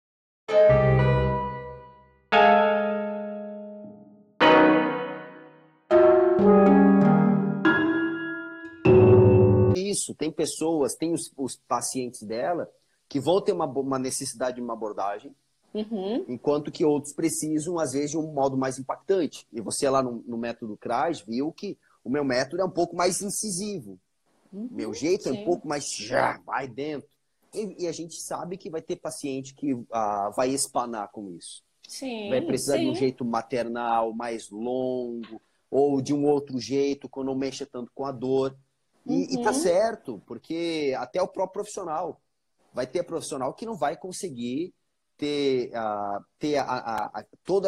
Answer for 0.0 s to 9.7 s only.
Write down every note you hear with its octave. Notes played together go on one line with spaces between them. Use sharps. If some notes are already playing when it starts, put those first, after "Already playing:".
G#3 C4 A4 D#5
C2 G4
B4
G#3 A4 F5 G#5
D#3 F#3 B3 C#4 D#4 B4
F4 F#4 D#5
G3 G#4
C#4
D#3 A#3
E4 F6 G#6
E1 A1 G2 F#4 E7